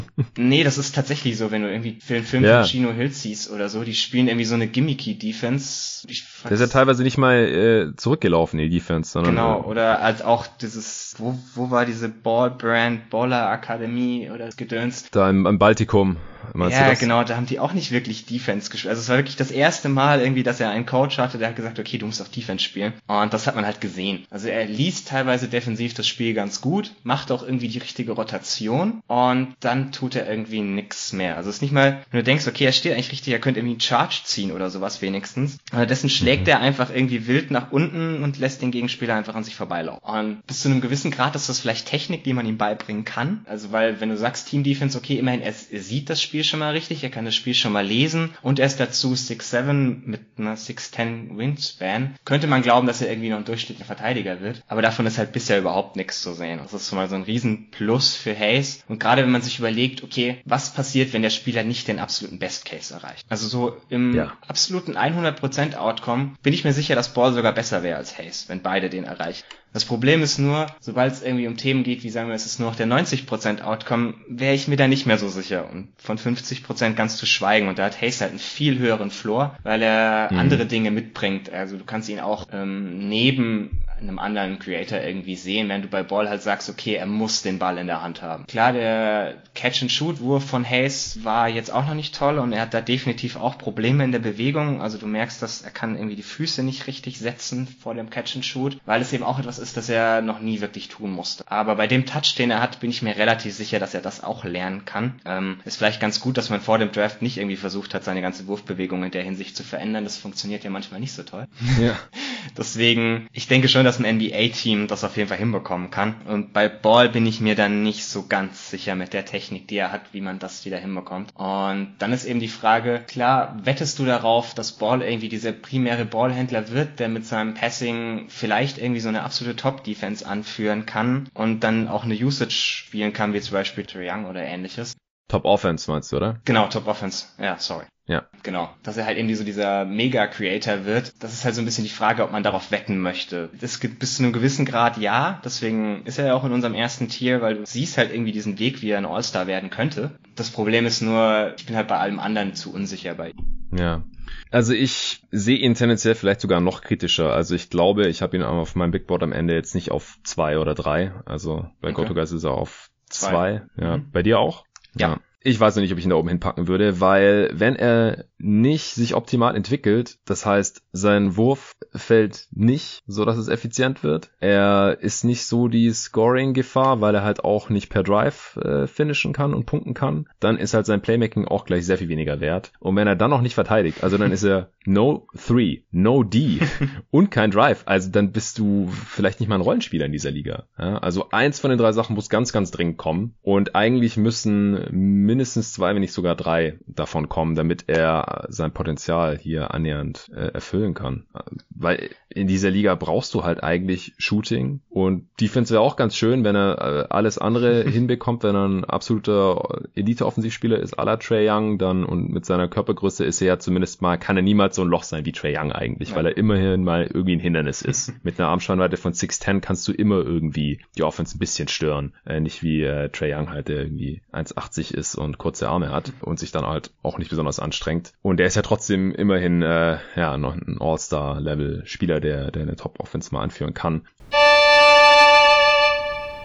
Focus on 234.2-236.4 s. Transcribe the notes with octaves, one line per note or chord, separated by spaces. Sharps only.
D5 A5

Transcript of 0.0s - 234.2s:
nee, das ist tatsächlich so, wenn du irgendwie für den Film ja. von Chino Hill siehst oder so, die spielen irgendwie so eine gimmicky Defense. Der ist ja teilweise nicht mal äh, zurückgelaufen, die Defense, sondern. Genau, äh, oder als auch dieses, wo, wo war diese Ball Brand, Baller Akademie oder Gedöns? Da im, im Baltikum. Meinst ja, genau, da haben die auch nicht wirklich Defense gespielt. Also es war wirklich das erste Mal irgendwie, dass er einen Coach hatte, der hat gesagt, okay, du musst auf Defense spielen. Und das hat man halt gesehen. Also er liest teilweise defensiv das Spiel ganz gut, macht auch irgendwie die richtige Rotation und dann tut er irgendwie nix mehr. Also es ist nicht mal, wenn du denkst, okay, er steht eigentlich richtig, er könnte irgendwie einen Charge ziehen oder sowas wenigstens. Dessen schlägt er einfach irgendwie wild nach unten und lässt den Gegenspieler einfach an sich vorbeilaufen. Und bis zu einem gewissen Grad ist das vielleicht Technik, die man ihm beibringen kann. Also weil, wenn du sagst Team Defense, okay, immerhin er, er sieht das Spiel schon mal richtig, er kann das Spiel schon mal lesen und er ist dazu 6'7 mit einer 6'10 Wingspan. Könnte man glauben, dass er irgendwie noch ein durchschnittlicher Verteidiger wird, aber davon ist halt bisher überhaupt nichts zu sehen. Das ist schon mal so ein riesen Plus für Hayes und gerade wenn man sich überlegt, okay, was passiert, wenn der Spieler nicht den absoluten Best Case erreicht? Also so im ja. absoluten 100% Outcome bin ich mir sicher, dass Ball sogar besser wäre als Hayes, wenn beide den erreichen. Das Problem ist nur, sobald es irgendwie um Themen geht, wie sagen wir, es ist nur noch der 90% Outcome, wäre ich mir da nicht mehr so sicher. Und von 50% ganz zu schweigen. Und da hat Hayes halt einen viel höheren Floor, weil er mhm. andere Dinge mitbringt. Also du kannst ihn auch ähm, neben einem anderen Creator irgendwie sehen, wenn du bei Ball halt sagst, okay, er muss den Ball in der Hand haben. Klar, der Catch-and-Shoot-Wurf von Hayes war jetzt auch noch nicht toll und er hat da definitiv auch Probleme in der Bewegung. Also du merkst, dass er kann irgendwie die Füße nicht richtig setzen vor dem Catch-and-Shoot, weil es eben auch etwas ist, das er noch nie wirklich tun musste. Aber bei dem Touch, den er hat, bin ich mir relativ sicher, dass er das auch lernen kann. Ähm, ist vielleicht ganz gut, dass man vor dem Draft nicht irgendwie versucht hat, seine ganze Wurfbewegung in der Hinsicht zu verändern. Das funktioniert ja manchmal nicht so toll. Ja. Deswegen, ich denke schon, dass ein NBA-Team das auf jeden Fall hinbekommen kann. Und bei Ball bin ich mir dann nicht so ganz sicher mit der Technik, die er hat, wie man das wieder hinbekommt. Und dann ist eben die Frage, klar, wettest du darauf, dass Ball irgendwie dieser primäre Ballhändler wird, der mit seinem Passing vielleicht irgendwie so eine absolute Top-Defense anführen kann und dann auch eine Usage spielen kann, wie zum Beispiel Trae Young oder ähnliches. Top Offense meinst du, oder? Genau, Top Offense. Ja, sorry. Ja. Genau. Dass er halt irgendwie so dieser Mega-Creator wird. Das ist halt so ein bisschen die Frage, ob man darauf wetten möchte. Das gibt bis zu einem gewissen Grad ja. Deswegen ist er ja auch in unserem ersten Tier, weil du siehst halt irgendwie diesen Weg, wie er ein All-Star werden könnte. Das Problem ist nur, ich bin halt bei allem anderen zu unsicher bei ihm. Ja. Also ich sehe ihn tendenziell vielleicht sogar noch kritischer. Also ich glaube, ich habe ihn auf meinem Big Board am Ende jetzt nicht auf zwei oder drei. Also bei okay. Gotogas ist er auf zwei. zwei. Ja. Mhm. Bei dir auch? Ja. ja. Ich weiß noch nicht, ob ich ihn da oben hinpacken würde, weil wenn er nicht sich optimal entwickelt, das heißt, sein Wurf fällt nicht, so dass es effizient wird. Er ist nicht so die Scoring-Gefahr, weil er halt auch nicht per Drive äh, finishen kann und punkten kann. Dann ist halt sein Playmaking auch gleich sehr viel weniger wert. Und wenn er dann noch nicht verteidigt, also dann ist er no three, no D und kein Drive, also dann bist du vielleicht nicht mal ein Rollenspieler in dieser Liga. Ja? Also eins von den drei Sachen muss ganz, ganz dringend kommen. Und eigentlich müssen mindestens zwei, wenn nicht sogar drei davon kommen, damit er sein Potenzial hier annähernd äh, erfüllen kann. Weil in dieser Liga brauchst du halt eigentlich Shooting und Defense wäre auch ganz schön, wenn er äh, alles andere hinbekommt, wenn er ein absoluter Elite-Offensivspieler ist, aller Trey Young, dann und mit seiner Körpergröße ist er ja zumindest mal, kann er niemals so ein Loch sein wie Trey Young eigentlich, ja. weil er immerhin mal irgendwie ein Hindernis ist. mit einer Armspannweite von 6'10 kannst du immer irgendwie die Offense ein bisschen stören. Äh, nicht wie äh, Trey Young halt, der irgendwie 1,80 ist und kurze Arme hat und sich dann halt auch nicht besonders anstrengt. Und der ist ja trotzdem immerhin äh, ja noch ein All-Star-Level-Spieler, der, der eine Top-Offense mal anführen kann.